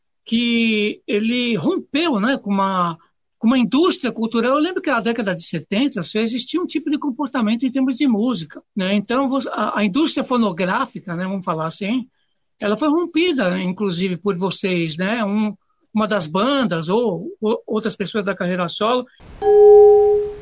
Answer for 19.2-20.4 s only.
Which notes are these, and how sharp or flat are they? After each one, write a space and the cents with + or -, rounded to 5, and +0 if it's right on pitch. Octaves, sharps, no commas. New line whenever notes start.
G#4 +0 G5 +0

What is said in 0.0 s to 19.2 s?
que ele rompeu, né, com uma com uma indústria cultural. Eu lembro que na década de 70 só existia um tipo de comportamento em termos de música, né? Então a, a indústria fonográfica, né, vamos falar assim, ela foi rompida, inclusive por vocês, né? Um, uma das bandas ou, ou outras pessoas da carreira solo